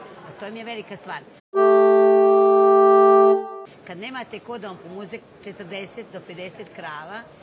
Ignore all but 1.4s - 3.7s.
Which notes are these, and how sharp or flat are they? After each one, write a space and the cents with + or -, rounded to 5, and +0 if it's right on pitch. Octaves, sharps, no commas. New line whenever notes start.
A3 +0 G4 +0